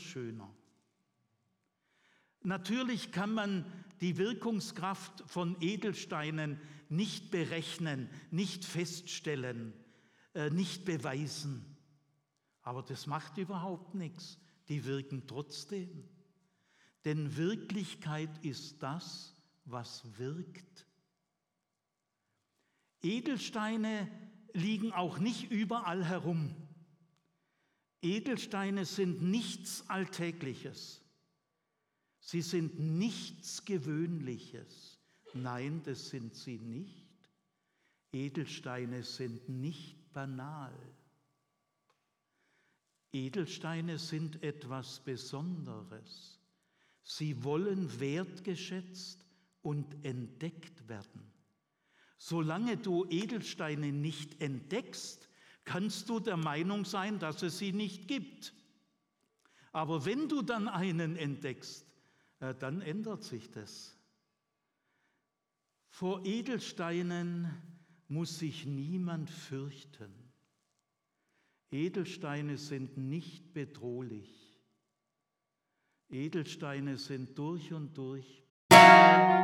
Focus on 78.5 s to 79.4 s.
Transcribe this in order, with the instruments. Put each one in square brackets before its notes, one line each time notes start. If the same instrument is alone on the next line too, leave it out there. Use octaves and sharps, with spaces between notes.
[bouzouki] E3 D#4 F#4 [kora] F#3 [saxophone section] F5
[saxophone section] F4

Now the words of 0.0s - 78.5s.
schöner. Natürlich kann man die Wirkungskraft von Edelsteinen nicht berechnen, nicht feststellen, äh, nicht beweisen. Aber das macht überhaupt nichts. Die wirken trotzdem. Denn Wirklichkeit ist das, was wirkt. Edelsteine liegen auch nicht überall herum. Edelsteine sind nichts Alltägliches. Sie sind nichts Gewöhnliches. Nein, das sind sie nicht. Edelsteine sind nicht banal. Edelsteine sind etwas Besonderes. Sie wollen wertgeschätzt und entdeckt werden. Solange du Edelsteine nicht entdeckst, kannst du der Meinung sein, dass es sie nicht gibt. Aber wenn du dann einen entdeckst, äh, dann ändert sich das. Vor Edelsteinen muss sich niemand fürchten. Edelsteine sind nicht bedrohlich. Edelsteine sind durch und durch